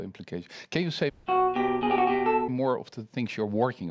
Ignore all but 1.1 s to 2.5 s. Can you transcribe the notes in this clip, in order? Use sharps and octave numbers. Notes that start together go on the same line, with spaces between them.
B1 F#4
B2 G4
B2 G#4
G4
F#4
B2 G4
A4